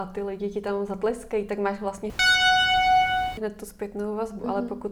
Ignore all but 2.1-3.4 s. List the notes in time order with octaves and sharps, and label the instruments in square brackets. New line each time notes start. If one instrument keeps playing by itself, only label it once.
[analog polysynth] F#5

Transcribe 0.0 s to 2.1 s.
a ty lidi ti tam zatleskají, tak máš vlastně